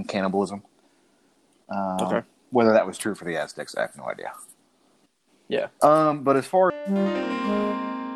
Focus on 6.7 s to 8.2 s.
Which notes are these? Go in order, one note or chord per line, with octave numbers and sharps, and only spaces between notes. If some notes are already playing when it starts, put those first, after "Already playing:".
Already playing: D4
G3
F4
D#4
C4
A#3
C4
G#3 A#3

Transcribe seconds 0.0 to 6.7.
cannibalism. Um, Okay. Whether that was true for the Aztecs, I have no idea. Yeah. Um, but as far